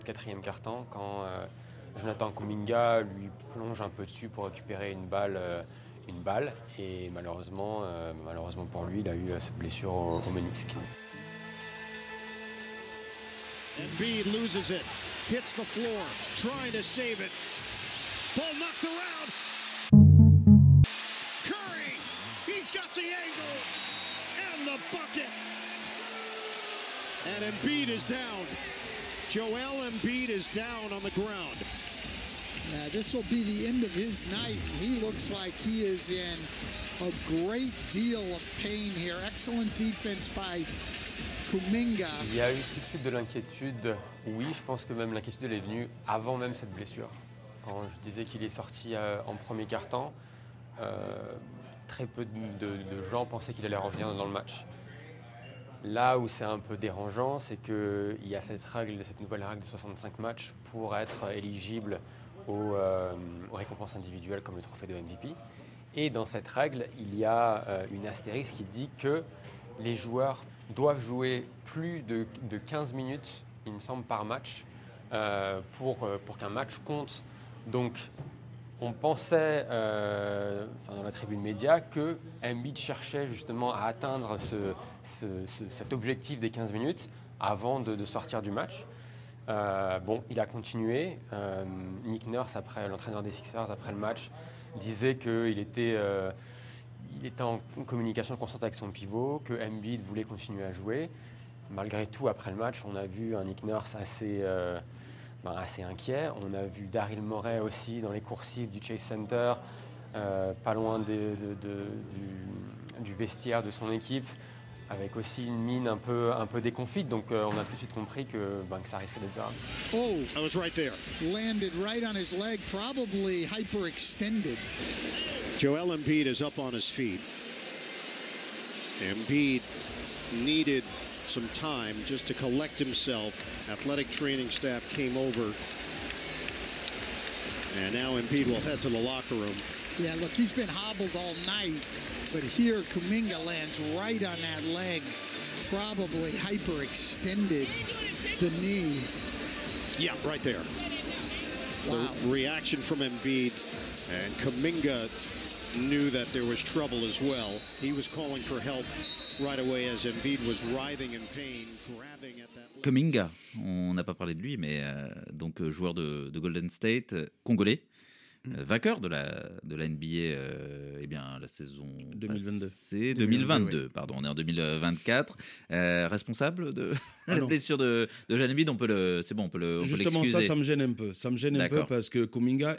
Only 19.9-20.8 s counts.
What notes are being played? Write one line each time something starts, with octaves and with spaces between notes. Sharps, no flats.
F#2 D3 G#3
A3
F#2 C#3 G#3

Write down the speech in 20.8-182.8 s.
Curry, he's got the angle and the bucket. And Embiid is down. Joel Embiid is down on the ground. Yeah, this will be the end of his night. He looks like he is in a great deal of pain here. Excellent defense by Kuminga. Il y a eu tout de suite de l'inquiétude. Oui, je pense que même l'inquiétude est venue avant même cette blessure. Quand je disais qu'il est sorti euh, en premier quart-temps, euh, très peu de, gens pensaient qu'il allait revenir dans le match. Là où c'est un peu dérangeant, c'est qu'il y a cette règle, cette nouvelle règle de 65 matchs pour être éligible euh, aux récompenses individuelles comme le trophée de MVP. Et dans cette règle, il y a euh, une astérisque qui dit que les joueurs doivent jouer plus de, de 15 minutes, il me semble, par match euh, pour, euh, pour qu'un match compte. Donc, on pensait, enfin dans la tribune média, que Embiid cherchait justement à atteindre ce, ce, ce, cet objectif des 15 minutes avant de, sortir du match. Bon, il a continué. Nick Nurse, après l'entraîneur des Sixers, après le match, disait qu'il était, euh, était en communication constante avec son pivot, que Embiid voulait continuer à jouer. Malgré tout, après le match, on a vu un Nick Nurse assez, euh, ben, inquiet. On a vu Daryl Morey aussi dans les coursives du Chase Center, euh, pas loin du, vestiaire de son équipe, avec aussi une mine un peu, un peu déconfite. Donc euh, on a tout de suite compris que, ben, que ça risquait d'être grave. Oh, I was right there. Landed right on his leg, probably hyperextended. Joel Embiid is up on his feet. Embiid needed some time just to collect himself. Athletic training staff came over. And now Embiid will head to the locker room. Yeah, look, he's been hobbled all night, but here Kuminga lands right on that leg, probably hyperextended the knee. Yeah, right there. Wow. The reaction from Embiid and Kuminga knew that there was trouble as well. He was calling for help right away as was writhing in pain, on n'a pas parlé de lui, mais euh, donc euh, joueur de, de, Golden State, euh, congolais, euh, vainqueur de la, de la NBA euh, eh bien, la saison 2022. C'est 2022, ouais. pardon, on est en 2024. Euh, responsable de ah la blessure de, de on peut le, c'est bon, on peut le. On Justement, ça, ça me gêne un peu. Ça me gêne un peu parce que Kuminga